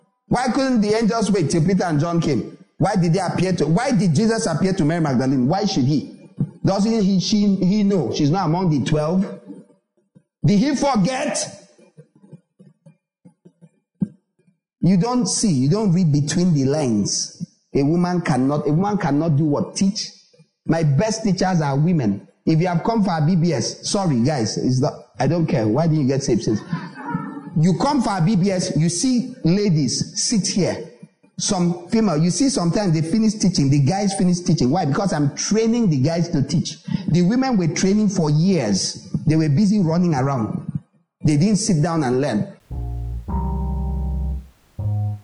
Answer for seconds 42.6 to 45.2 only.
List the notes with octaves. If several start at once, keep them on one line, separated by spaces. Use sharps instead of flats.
A#1
C2 D#3 F#3 G3
G#2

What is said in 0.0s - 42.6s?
Why couldn't the angels wait till Peter and John came? Why did they appear to? Why did Jesus appear to Mary Magdalene? Why should he? Doesn't he? She, he know she's not among the twelve. Did he forget? You don't see. You don't read between the lines. A woman cannot. A woman cannot do what teach. My best teachers are women. If you have come for a BBS, sorry guys, it's not. I don't care. Why didn't you get saved? Since you come for a BBS, you see ladies sit here. Some female, you see sometimes they finish teaching, the guys finish teaching. Why? Because I'm training the guys to teach. The women were training for years. They were busy running around. They didn't sit down and learn.